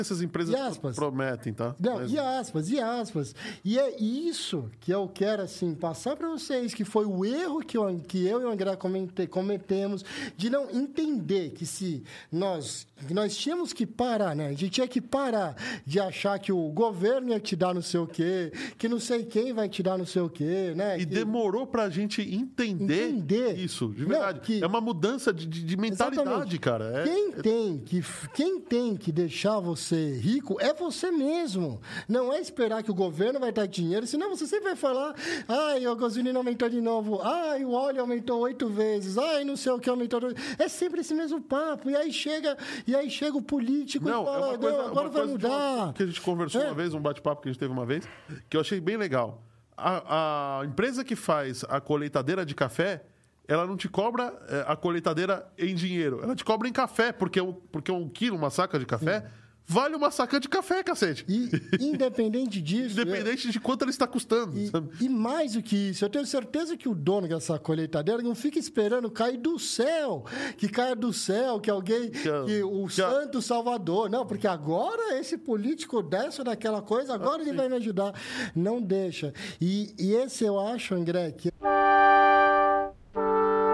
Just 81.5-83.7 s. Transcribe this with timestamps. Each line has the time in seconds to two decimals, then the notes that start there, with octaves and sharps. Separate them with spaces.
81.63 D4 G4 D5 G5
83.16 G3 D4 A4